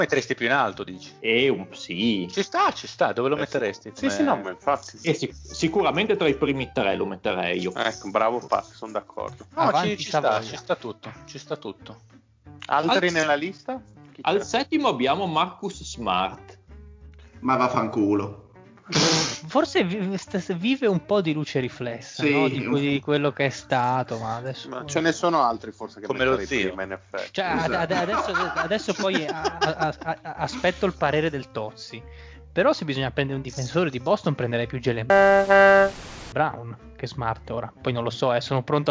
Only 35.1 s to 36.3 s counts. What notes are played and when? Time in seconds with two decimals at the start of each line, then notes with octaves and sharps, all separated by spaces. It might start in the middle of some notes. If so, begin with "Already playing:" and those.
Already playing: G3
35.49 G3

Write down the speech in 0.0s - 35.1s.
metteresti più in alto, dici? E un, sì. Ci sta, ci sta, dove lo eh, metteresti? Sì, sì, no, ma infatti. Sì. Sic- sicuramente tra i primi tre lo metterei io. Ecco, bravo Pat, sono d'accordo. No, ci, ci sta, ci sta tutto, ci sta tutto. Altri al nella lista? Chi al c'è? settimo abbiamo Marcus Smart. Ma vaffanculo. Forse vive un po' di luce riflessa sì, no? di, di, quello che è stato, ma adesso... Ma ce ne sono altri forse che come lo zio. Prima, in effetti. Cioè, esatto. adesso, adesso, poi a, a, a, aspetto il parere del Tozzi. Però se bisogna prendere un difensore di Boston prenderei più Jalen